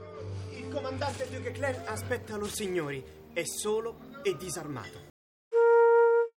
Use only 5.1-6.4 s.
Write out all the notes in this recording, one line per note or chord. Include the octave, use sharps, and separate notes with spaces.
A#4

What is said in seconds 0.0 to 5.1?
Il comandante Duke Clan aspetta loro signori. È solo e disarmato.